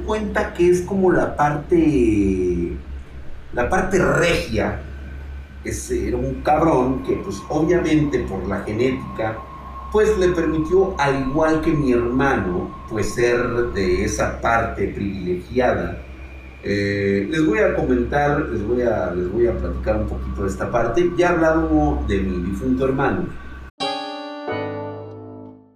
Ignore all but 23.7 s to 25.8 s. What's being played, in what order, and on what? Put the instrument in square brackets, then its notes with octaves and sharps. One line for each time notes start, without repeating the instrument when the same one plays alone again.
[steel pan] C#4 G#4 [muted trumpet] D4 [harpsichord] C#5 G5
[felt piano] G#1 A4 [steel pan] B4 D#5 F#5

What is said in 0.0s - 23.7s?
cuenta que es como la parte, la parte regia. Es, era un cabrón que pues obviamente por la genética, pues le permitió, al igual que mi hermano, pues ser de esa parte privilegiada. Eh, les voy a comentar, les voy a, les voy a platicar un poquito de esta parte. Ya hablado de mi difunto hermano,